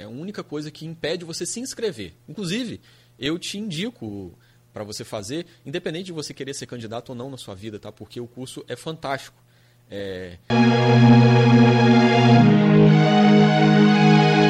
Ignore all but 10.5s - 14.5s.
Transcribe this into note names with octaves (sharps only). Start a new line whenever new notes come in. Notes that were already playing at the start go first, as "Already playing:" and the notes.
Already playing: B2 A#3 G#5
F5
D#3 G#3
F#5
G#5